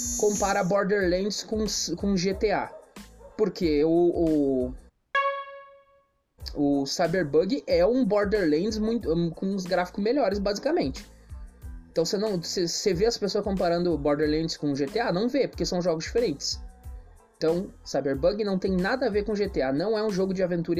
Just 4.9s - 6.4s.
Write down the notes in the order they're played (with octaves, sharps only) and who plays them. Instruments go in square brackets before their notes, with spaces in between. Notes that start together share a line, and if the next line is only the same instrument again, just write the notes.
[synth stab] C#5